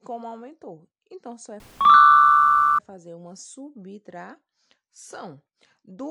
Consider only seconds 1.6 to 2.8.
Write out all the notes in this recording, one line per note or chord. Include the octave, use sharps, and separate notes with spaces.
C#6 D6 E6 F#6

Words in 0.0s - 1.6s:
como aumentou. Então, só é